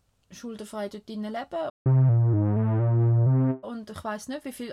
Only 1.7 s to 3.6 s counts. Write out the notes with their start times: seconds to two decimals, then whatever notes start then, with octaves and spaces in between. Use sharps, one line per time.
1.86 C3
2.09 A#2
2.33 G#2
2.56 A2
2.80 A#2
3.26 C3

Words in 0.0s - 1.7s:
schuldenfrei dort drinnen leben.